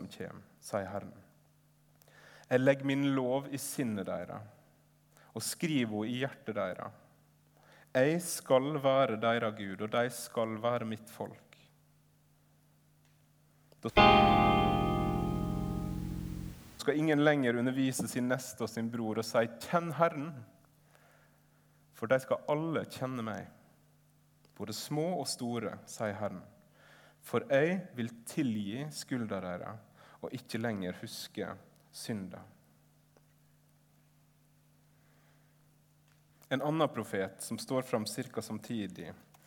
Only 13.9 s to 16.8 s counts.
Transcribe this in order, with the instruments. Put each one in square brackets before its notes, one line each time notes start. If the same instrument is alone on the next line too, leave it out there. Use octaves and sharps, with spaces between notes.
[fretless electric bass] F1 A#1 G#2 [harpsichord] G#3 [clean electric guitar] F4 G4